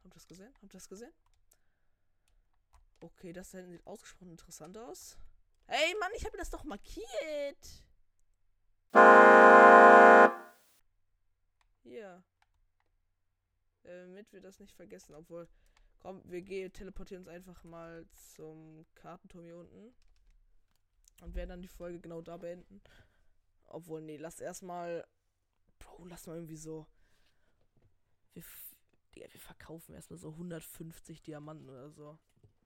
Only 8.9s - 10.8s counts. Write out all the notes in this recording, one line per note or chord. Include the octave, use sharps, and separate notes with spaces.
G#3 A#3 C4 F4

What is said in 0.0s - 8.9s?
Habt ihr das gesehen? Habt ihr das gesehen? Okay, das sieht ausgesprochen interessant aus. Hey, Mann, ich habe das doch markiert.